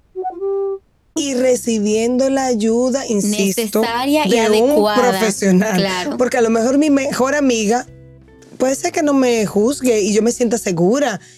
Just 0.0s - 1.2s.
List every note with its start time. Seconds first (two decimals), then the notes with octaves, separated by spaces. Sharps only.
0.15 F#4
0.23 F#5
0.31 F4
0.39 G4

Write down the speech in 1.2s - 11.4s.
Y recibiendo la ayuda, insisto, necesaria de y adecuada. un profesional. Claro. Porque a lo mejor mi mejor amiga puede ser que no me juzgue y yo me sienta segura